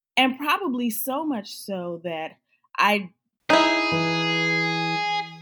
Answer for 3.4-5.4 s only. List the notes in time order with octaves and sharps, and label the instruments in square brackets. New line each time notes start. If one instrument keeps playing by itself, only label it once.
[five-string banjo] D#4 E4 [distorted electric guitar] G#4
[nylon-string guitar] E3